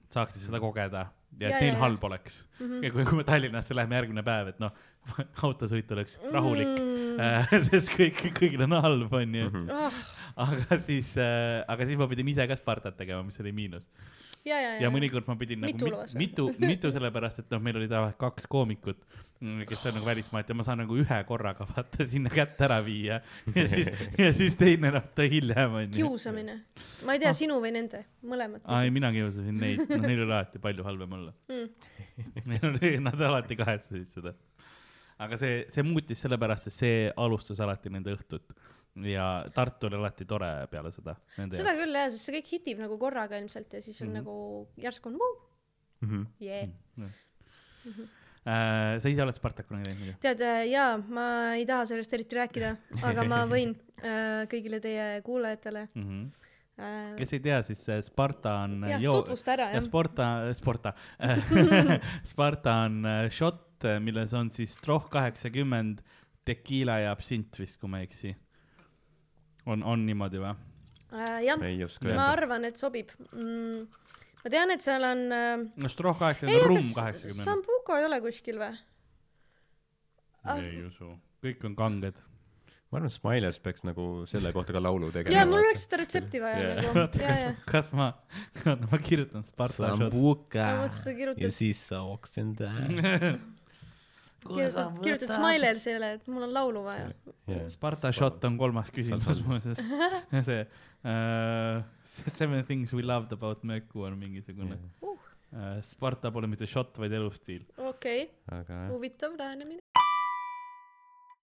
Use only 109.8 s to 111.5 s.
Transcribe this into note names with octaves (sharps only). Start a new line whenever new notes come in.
B5 D6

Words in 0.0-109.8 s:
saaksid seda kogeda ja Ja, et neil ja, halb oleks. ja kui, kui me Tallinnasse läheme järgmine päev, et noh, autosõit oleks rahulik Mm. äh, sest kõik, kõigil on halb, onju. oh,. aga siis äh,, aga siis ma pidin ise ka Spartat tegema, mis oli miinus. ja, ja, ja mõnikord ma pidin nagu Mitu mit, lausa? mitu, mitu sellepärast, et noh, meil oli tavaliselt kaks koomikut, kes on nagu välismaalt ja ma saan nagu ühe korraga vaata sinna kätt ära viia ja siis, ja siis teine noh, ta hiljem onju. kiusamine. ma ei tea, sinu või nende, mõlemat. aa ei, mina kiusasin neid, noh neil oli alati palju halvem olla Mm. Nad alati kahetsesid seda. aga see, see muutis sellepärast, et see alustas alati nende õhtut ja Tartu oli alati tore peale seda. seda küll jah, sest see kõik hitib nagu korraga ilmselt ja siis on mm -hmm. nagu järsku on vau, Mhm. jee. Äh, sa ise oled Spartak kunagi teinud muidu? tead, jaa, ma ei taha sellest eriti rääkida, aga ma võin äh, kõigile teie kuulajatele äh, kes ei tea, siis äh, Sparta on jah, joo- tutvusta ära ja jah. Sporta, Sporta Sparta on äh, šott, milles on siis stroh kaheksakümmend, tekiila ja absint vist, kui ma ei eksi. on, on niimoodi või? Äh, jah, ma öelda. arvan, et sobib mm,. ma tean, et seal on äh, no stroh kaheksakümmend, rumm kaheksakümmend. Sambuco ei ole kuskil või? ei usu, kõik on kanged. ma arvan, et Smilers peaks nagu selle kohta ka laulu tegema. ja mul oleks seda retsepti vaja Jaa. nagu, oota, ja, kas ja, kas ma, ma kirjutan Sparta shot. Sambuka ma mõtlesin, et sa kirjutad, siis sa oksendad. kirjutad, kirjutad Smilersile, et mul on laulu vaja. Sparta shot on kolmas küsimus muuseas. see uh, Seven things we loved about Möku on mingisugune Uh. uh,. Sparta pole mitte shot, vaid elustiil. okei, aga jah, huvitav lähenemine.